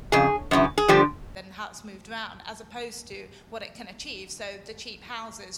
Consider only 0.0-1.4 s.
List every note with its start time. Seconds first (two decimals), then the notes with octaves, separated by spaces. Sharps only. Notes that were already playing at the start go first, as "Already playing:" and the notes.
0.12 F2 C#3 G#4
0.51 F#2 C#3 E3
0.78 G#4
0.88 D3 F3 G3 G4